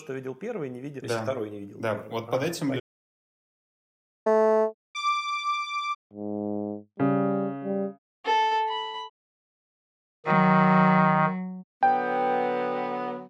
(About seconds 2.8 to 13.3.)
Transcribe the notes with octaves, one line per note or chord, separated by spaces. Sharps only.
A3
D6
G#2
C#3 G3
G3
A4
B5
D#3 F#3
D3 F#3 B3 G5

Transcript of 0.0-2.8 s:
что видел первый, не видел, да. второй не видел. Да, первый. вот а, под этим понятно.